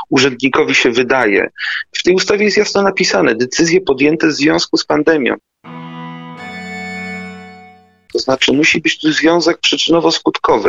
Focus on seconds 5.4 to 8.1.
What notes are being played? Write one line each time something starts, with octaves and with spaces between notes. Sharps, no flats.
E3 B3
F#2 A3 F#5 A6